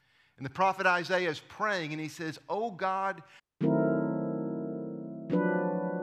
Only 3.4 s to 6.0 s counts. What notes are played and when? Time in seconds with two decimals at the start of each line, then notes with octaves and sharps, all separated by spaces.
3.61 D#3 F#3 A3 C4 E4 A#4
5.30 F3 F#3 D4 B4